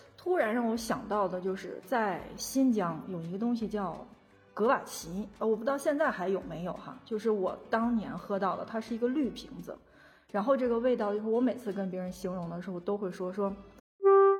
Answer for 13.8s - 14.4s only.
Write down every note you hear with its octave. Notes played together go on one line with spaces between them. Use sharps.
G4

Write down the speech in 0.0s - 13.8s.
突然让我想到的就是在新疆有一个东西叫格瓦奇，呃，我不知道现在还有没有哈。就是我当年喝到的，它是一个绿瓶子，然后这个味道，就是我每次跟别人形容的时候，都会说说，